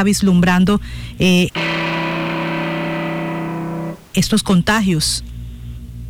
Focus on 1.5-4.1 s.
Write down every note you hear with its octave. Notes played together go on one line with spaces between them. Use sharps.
E3 G3